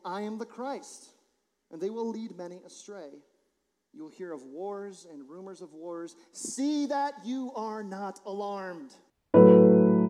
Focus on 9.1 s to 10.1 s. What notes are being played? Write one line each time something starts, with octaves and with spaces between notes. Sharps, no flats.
A2 F#3 A3 B4